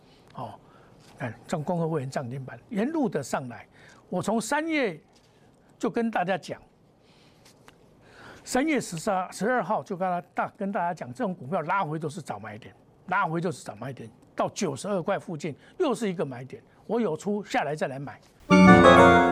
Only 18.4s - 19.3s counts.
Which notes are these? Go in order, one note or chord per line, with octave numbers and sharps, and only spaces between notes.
F#2 D4 D6 F6 C#7
A#1 F2 D5 F#5
C4 C#5 E5 G#5 D#6
A#4 C#5 F5 F#5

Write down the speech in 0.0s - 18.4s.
哦。哎，像光合会员涨停板沿路的上来，我从三月。就跟大家讲，三月十三、十二号就跟他大跟大家讲，这种股票拉回都是早买点，拉回就是早买点，到九十二块附近又是一个买点，我有出下来再来买，